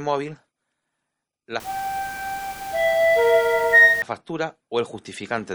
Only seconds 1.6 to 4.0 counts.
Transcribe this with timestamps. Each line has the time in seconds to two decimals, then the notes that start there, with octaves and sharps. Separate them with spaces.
1.65 G5
2.73 E5
3.15 A#4
3.73 A#6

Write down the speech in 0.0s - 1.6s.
móvil, la